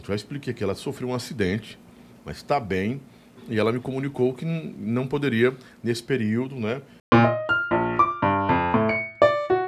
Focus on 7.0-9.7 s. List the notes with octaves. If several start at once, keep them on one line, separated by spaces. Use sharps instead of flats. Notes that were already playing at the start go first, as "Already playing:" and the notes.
A#2
D#5
F6
A#1
D6
G2
F2
A2
C#7
D5
F#4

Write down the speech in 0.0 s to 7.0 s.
Eu já expliquei que ela sofreu um acidente, mas está bem. E ela me comunicou que não poderia, nesse período, né?